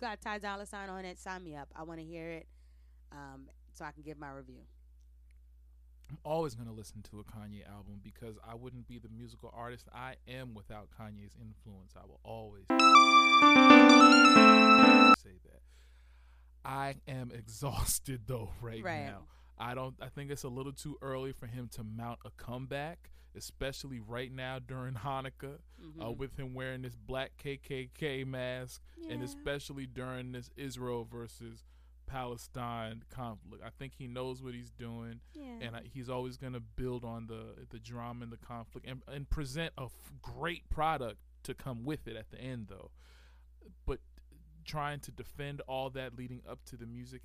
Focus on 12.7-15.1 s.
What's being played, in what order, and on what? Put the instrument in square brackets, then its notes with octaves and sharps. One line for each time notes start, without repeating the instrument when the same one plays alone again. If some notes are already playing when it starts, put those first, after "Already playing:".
Already playing: [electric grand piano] C4 E4
[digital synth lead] E6
D6
[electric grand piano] D4
C4
B3 D4
[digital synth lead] D6
E6
F6
E6
[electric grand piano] A3 C4
C4
B3 D4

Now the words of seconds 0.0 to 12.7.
got Ty Dolla $ign on it. Sign me up. I want to hear it, um, so I can give my review. I'm always going to listen to a Kanye album because I wouldn't be the musical artist I am without Kanye's influence. I will always